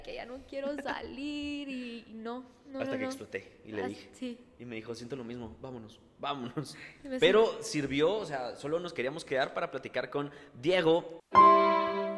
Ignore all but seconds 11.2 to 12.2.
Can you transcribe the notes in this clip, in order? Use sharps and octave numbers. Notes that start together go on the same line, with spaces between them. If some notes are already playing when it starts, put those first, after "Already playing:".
G3 E4 C6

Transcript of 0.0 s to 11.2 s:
que ya no quiero salir y y no, no, hasta no, que no. exploté y le dije. Sí. Y me dijo, siento lo mismo, vámonos, vámonos. Pero sirvió, o sea, solo nos queríamos quedar para platicar con Diego